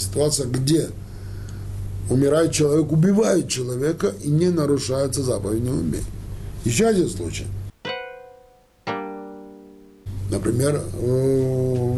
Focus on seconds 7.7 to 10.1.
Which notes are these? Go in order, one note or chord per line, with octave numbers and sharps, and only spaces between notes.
B4 C5 F#5
G3 A#3 D4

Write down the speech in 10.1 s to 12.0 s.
Например, в